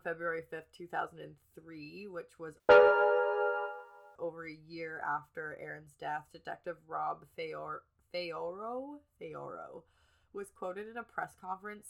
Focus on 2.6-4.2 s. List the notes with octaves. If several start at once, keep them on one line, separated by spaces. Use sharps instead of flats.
G#4 B4 D5 G#5 A#5 F6